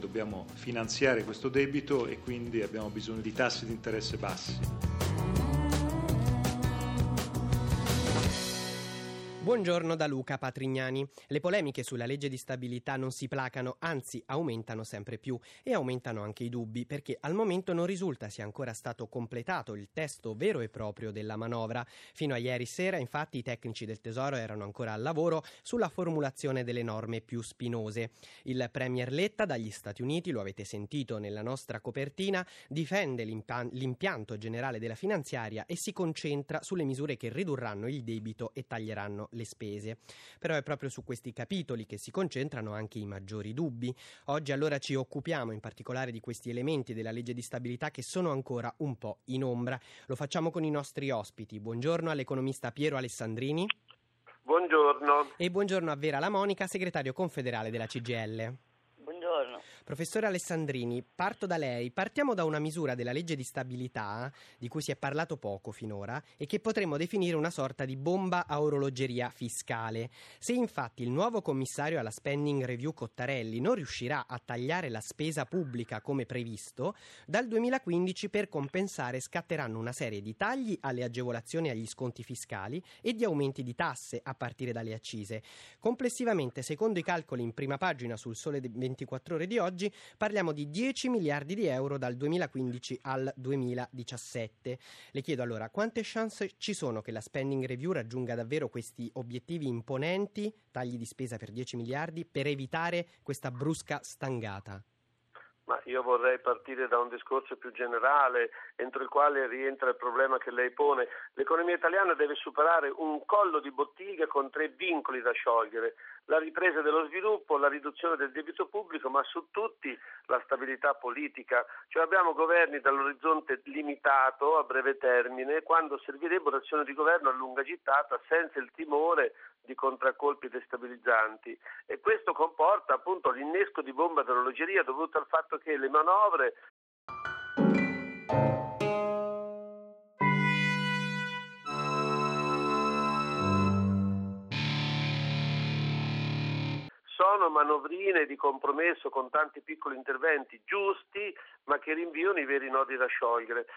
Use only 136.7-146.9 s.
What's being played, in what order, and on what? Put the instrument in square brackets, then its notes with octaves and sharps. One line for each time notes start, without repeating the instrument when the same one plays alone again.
[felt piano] D6
F#6
E3 F#3 G3 A3 C4 C#4
B6 D7
C#2 A2 C5 D#5 A5
[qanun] G#3
[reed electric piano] D3 G3 [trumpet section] B4 [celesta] B5 B6 C7
[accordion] D2 D3 E6
[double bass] G2
[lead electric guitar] A2 D3